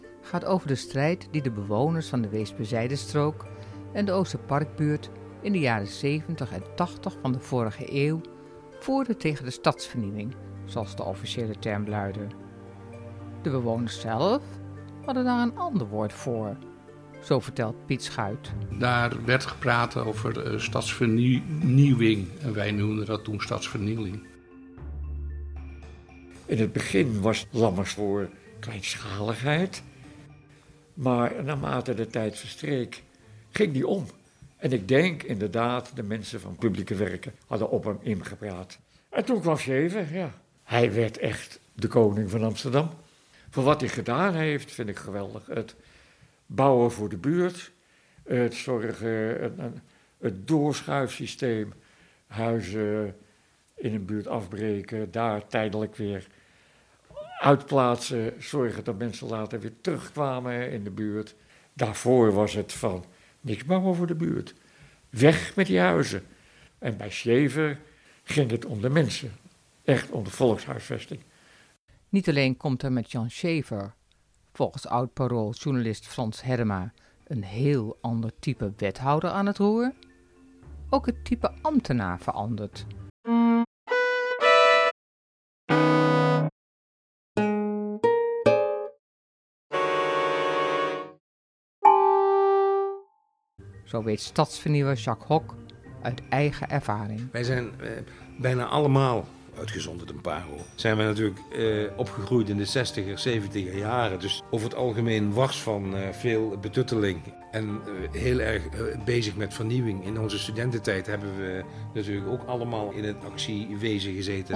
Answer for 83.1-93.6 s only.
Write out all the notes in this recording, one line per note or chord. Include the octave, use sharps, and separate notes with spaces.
A#3
B4
B4 D5 E5
D#3 B3 C#4 D#4
G#3
A#4
G#4 C5 D5
G2 D3 D#3 F#4 C#5
G4 G#5 A5 C6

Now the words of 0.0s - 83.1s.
gaat over de strijd die de bewoners van de Weesperzijde-strook en de Oosterparkbuurt in de jaren 70 en 80 van de vorige eeuw voerden tegen de stadsvernieuwing, zoals de officiële term luidde. De bewoners zelf hadden daar een ander woord voor. Zo vertelt Piet Schuit. Daar werd gepraat over uh, stadsvernieuwing en wij noemden dat toen stadsvernieling. In het begin was Lammers voor kleinschaligheid, maar naarmate de tijd verstreek, ging die om. En ik denk inderdaad, de mensen van publieke werken hadden op hem ingepraat. En toen kwam Schever, ja. Hij werd echt de koning van Amsterdam. Voor wat hij gedaan heeft, vind ik geweldig. Het bouwen voor de buurt, het zorgen, het, doorschuifsysteem, huizen in een buurt afbreken, daar tijdelijk weer uitplaatsen, zorgen dat mensen later weer terugkwamen in de buurt. Daarvoor was het van niks bouwen voor de buurt. Weg met die huizen. En bij Schever ging het om de mensen. Echt om de volkshuisvesting. Niet alleen komt er met Jan Schever, volgens oud-parooljournalist Frans Herma, een heel ander type wethouder aan het roer. Ook het type ambtenaar verandert.